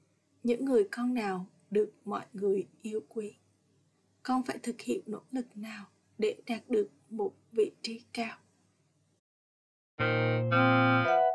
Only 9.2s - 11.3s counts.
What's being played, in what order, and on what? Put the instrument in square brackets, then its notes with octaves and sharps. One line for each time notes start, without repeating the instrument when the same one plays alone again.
[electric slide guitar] A#2 C5 [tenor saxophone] D#3
[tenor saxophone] F3 [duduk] C4
[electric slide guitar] B4 [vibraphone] E5 F#5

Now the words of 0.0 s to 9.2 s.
Những người con nào được mọi người yêu quý? Con phải thực hiện nỗ lực nào để đạt được một vị trí cao?